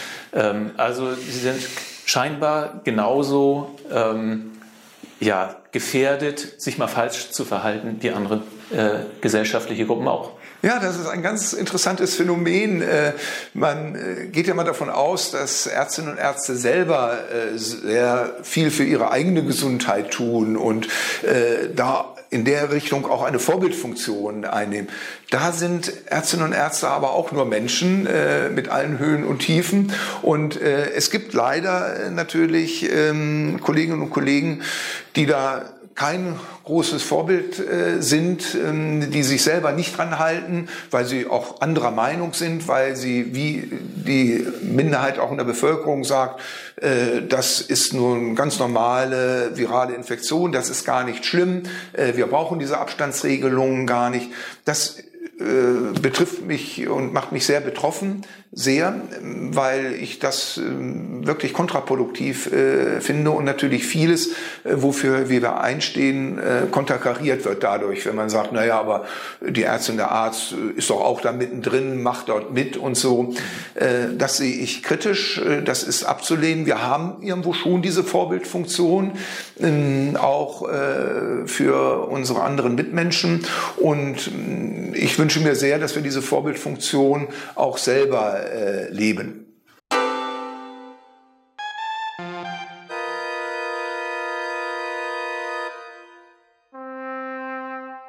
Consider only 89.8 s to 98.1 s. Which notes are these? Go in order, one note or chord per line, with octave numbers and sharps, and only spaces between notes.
C4 G4 A4 B4
G#5
A5
F3
G5
F4 A#4 B4 D#5 D#6 G6
C4